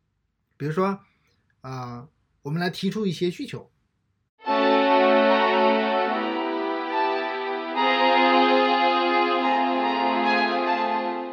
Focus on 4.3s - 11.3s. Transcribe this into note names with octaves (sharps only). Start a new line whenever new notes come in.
A3 C#4 F#4 A4 A5
A#5
B3 E4 G4 A#5
A5
C4 F4 G#4 A#5
A3 C4 F4 G#4 A#5
A#5
G#5
A5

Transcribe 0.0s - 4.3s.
比如说啊，我们来提出一些需求。